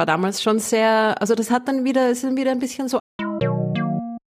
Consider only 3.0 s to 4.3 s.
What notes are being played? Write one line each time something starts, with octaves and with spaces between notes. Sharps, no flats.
G#3 E4
B2 D#3 F#3
A#3